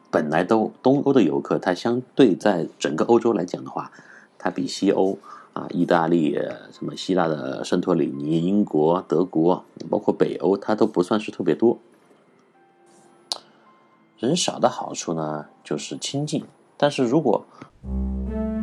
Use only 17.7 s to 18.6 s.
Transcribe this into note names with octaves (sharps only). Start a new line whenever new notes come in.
C2
A3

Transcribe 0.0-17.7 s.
本来都东欧的游客，它相对在整个欧洲来讲的话，它比西欧啊，意大利、什么希腊的圣托里尼、英国、德国，包括北欧，它都不算是特别多。人少的好处呢，就是清静。但是如果